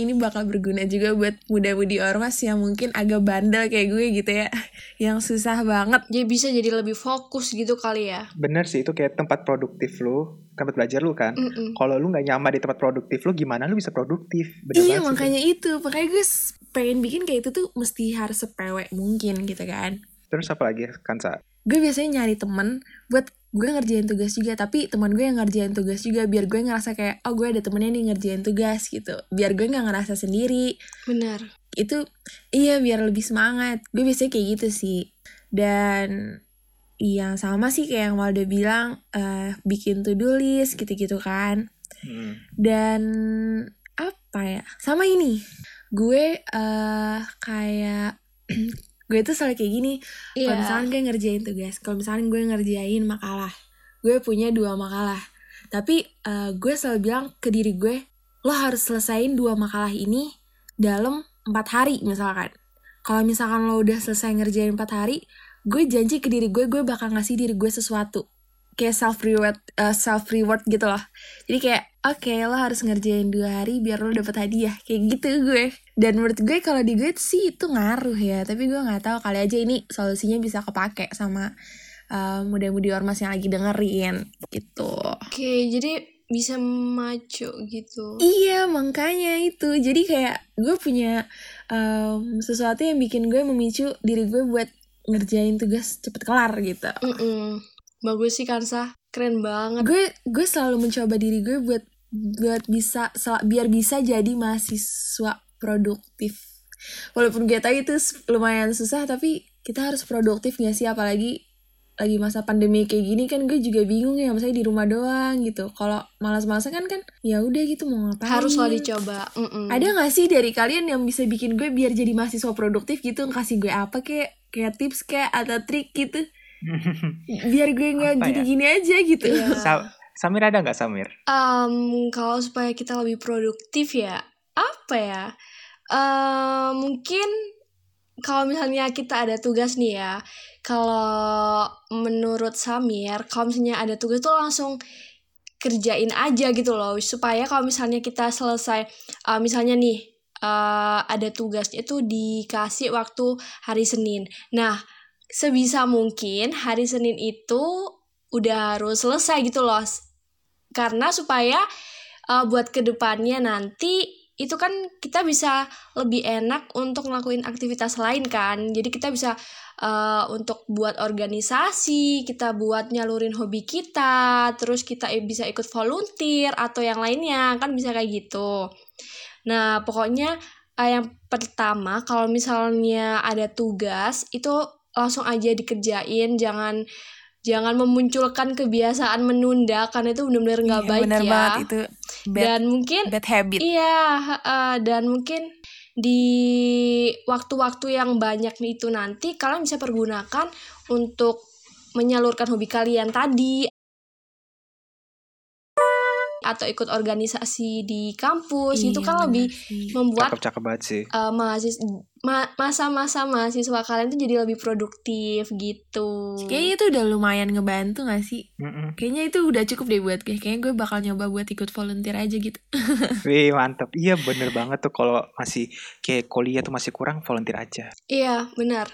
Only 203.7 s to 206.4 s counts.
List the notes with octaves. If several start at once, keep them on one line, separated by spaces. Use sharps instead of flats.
B4 D5 B5